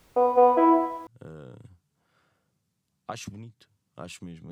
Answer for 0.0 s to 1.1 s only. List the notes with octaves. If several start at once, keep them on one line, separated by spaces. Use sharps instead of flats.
B3
B3
E4